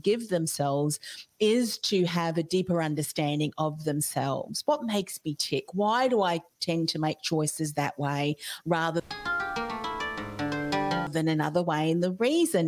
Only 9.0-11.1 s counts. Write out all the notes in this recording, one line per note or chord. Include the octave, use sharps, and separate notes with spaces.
G#4
F4
G4
A#3
A3
E4
D5
G#2
D3
C5
G3
F3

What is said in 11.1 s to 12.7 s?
than another way? And the reason